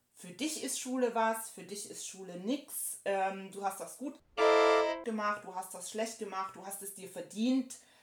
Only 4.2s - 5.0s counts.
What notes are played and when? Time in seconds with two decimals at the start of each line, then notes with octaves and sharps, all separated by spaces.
4.38 E4 A4 C5 D5 D#5 F5 A#5 D6